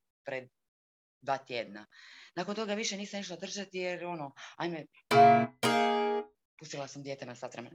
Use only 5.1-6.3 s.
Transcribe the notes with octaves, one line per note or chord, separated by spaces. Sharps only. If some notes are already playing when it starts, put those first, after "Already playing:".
A#2 C#3 A#3 E4
A#3 D#4 G#4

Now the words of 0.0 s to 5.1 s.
pred dva tjedna. Nakon toga više nisam išla trčati jer ono, ajme,